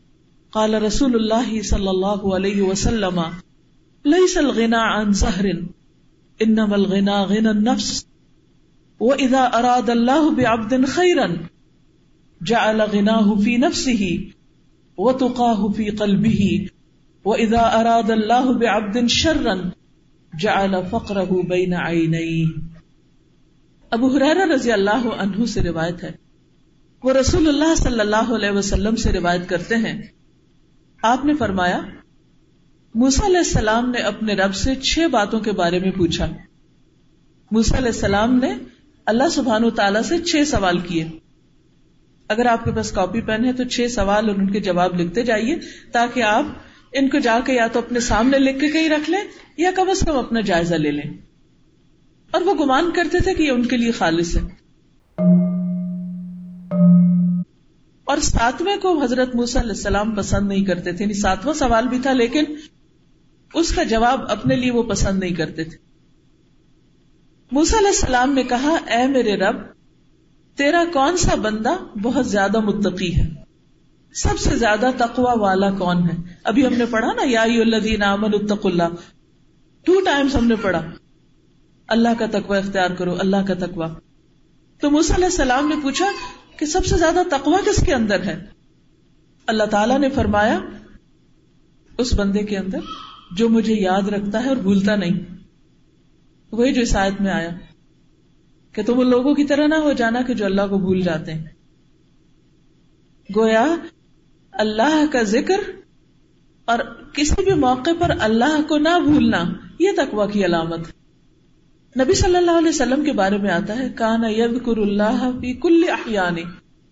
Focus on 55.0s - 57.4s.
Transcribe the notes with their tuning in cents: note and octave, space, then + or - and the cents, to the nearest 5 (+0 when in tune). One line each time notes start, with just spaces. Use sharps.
F3 +40
F3 +20